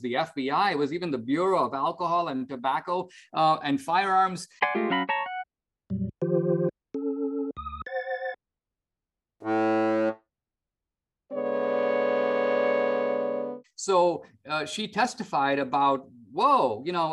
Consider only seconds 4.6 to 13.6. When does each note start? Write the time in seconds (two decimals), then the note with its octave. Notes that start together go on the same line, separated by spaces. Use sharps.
4.62 D5 F#5 G#5 C6
4.75 G#3 A3 F4 G4
4.90 F#3 C#4 F5 A#5 B5
5.09 C#5 A5 A#5 C#6
5.26 F#5
5.90 F2 A#2 F#3 G3
6.22 D#3 F3 F4 G4 C5
6.94 C#4 A4
7.57 D2 D#6
7.86 C5 F#5 A6
9.43 A2
11.32 D3 G#3 B3 C#5 D5